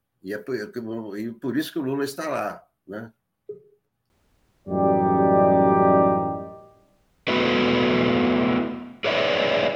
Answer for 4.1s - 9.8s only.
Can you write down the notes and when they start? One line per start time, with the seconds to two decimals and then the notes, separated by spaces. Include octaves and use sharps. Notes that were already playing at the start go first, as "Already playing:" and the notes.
4.68 A1 F#2 G3 D#4 G4 D5
7.28 A3 B3 E4 F#4 B4
9.04 G#4 B4 C#5 D5 E5